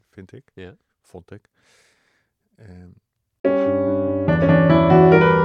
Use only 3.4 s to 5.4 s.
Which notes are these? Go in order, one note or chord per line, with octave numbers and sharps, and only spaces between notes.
G3 C#4
G2
G2
G2
E2 D4
C#4
E2 D4
E2 E4
E2 F#4
G3 A#4
B4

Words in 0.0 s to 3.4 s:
vind ik. Ja. Vond ik. Ehm,